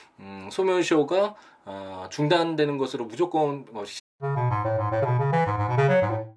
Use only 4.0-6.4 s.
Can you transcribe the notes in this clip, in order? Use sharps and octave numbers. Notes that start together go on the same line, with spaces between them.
C#3
B2
G#2
A2
G#2
A2
C#3
B2
C#3
E3
G#2
G#2
B2
C#3
F#3
G#2
A2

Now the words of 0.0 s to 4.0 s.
음, 소멸시효가 어, 중단되는 것으로 무조건 뭐